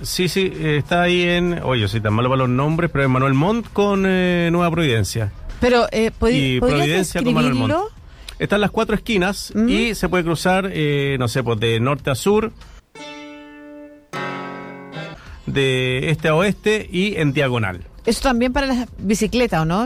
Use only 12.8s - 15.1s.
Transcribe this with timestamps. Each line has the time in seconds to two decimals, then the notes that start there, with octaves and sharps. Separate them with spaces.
12.95 D4 A4
14.13 A#2 C#3 F#3 A3 C4
14.92 D#3 G3 C4